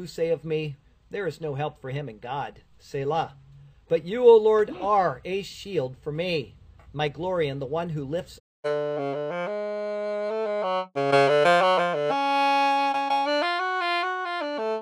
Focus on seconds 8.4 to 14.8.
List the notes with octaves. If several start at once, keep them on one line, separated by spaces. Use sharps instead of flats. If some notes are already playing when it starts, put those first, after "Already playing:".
D3
C#3
D3
F3
G#3
A3
G#3
F#3
C#3
C#3
D3
F3
F#3
F3
D3
C#4
C#4
C#4
D4
F4
F#4
F4
F#4
F4
D4
A3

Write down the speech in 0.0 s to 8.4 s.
say of me, There is no help for him in God. Selah. But you, O Lord, are a shield for me, my glory and the one who lifts